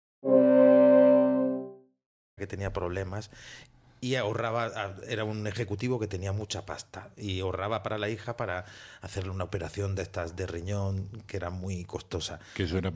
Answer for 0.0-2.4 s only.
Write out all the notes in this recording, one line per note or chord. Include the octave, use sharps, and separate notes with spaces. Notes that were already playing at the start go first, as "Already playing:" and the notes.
C3 G3 C5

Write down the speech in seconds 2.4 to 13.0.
que tenía problemas y ahorraba, era un ejecutivo que tenía mucha pasta y ahorraba para la hija para hacerle una operación de estas de riñón que era muy costosa. Que eso eran